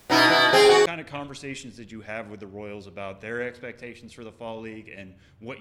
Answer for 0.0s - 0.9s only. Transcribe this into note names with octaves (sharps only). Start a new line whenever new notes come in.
B2 D#4 E4
B2 E4
C4 G#4
F#4